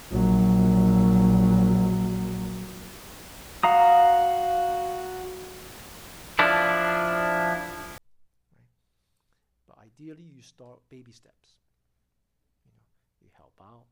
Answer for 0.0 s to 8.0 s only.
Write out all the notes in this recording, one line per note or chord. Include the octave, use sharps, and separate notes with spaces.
A#1 F#3
F#4 F5 A#5 D#6
F3 D4 E4